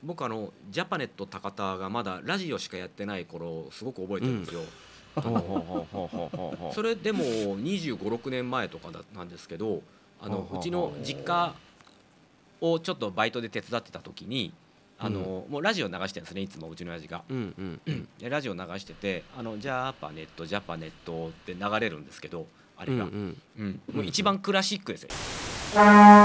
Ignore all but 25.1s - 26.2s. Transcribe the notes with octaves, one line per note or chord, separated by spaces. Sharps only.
G#3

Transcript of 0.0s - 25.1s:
僕あのジャパネット高田がまだラジオしかやってない頃すごく覚えてるんですよ、それでも2 5 6年前とかだなんですけど あのほうちの実家をちょっとバイトで手伝ってた時にあの、もうラジオ流してるんですねいつもうちの親父が。うんうんラジオ流してて「あのジャパネットジャパネット」って流れるんですけどあれが、うんうん。うん。もう一番クラシックですよ。